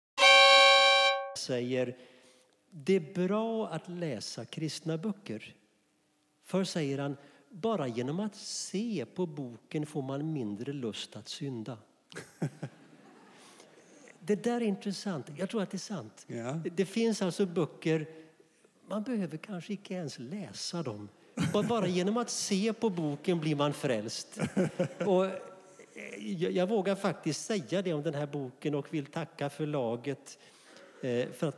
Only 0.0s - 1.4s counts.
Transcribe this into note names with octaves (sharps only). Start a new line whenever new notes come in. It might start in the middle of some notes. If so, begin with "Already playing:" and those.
C#5 G5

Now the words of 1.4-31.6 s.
säger det är bra att läsa kristna böcker. För, säger han, bara genom att se på boken får man mindre lust att synda. Det där är intressant. Jag tror att det är sant. Ja. Det finns alltså böcker, man behöver kanske inte ens läsa dem. Bara- genom att se på boken blir man frälst. Och eh, jag, vågar faktiskt säga det om den här boken och vill tacka förlaget eh, för att